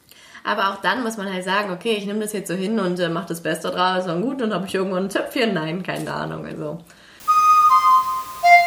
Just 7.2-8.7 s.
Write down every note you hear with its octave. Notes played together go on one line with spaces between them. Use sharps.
D#6
C6
F5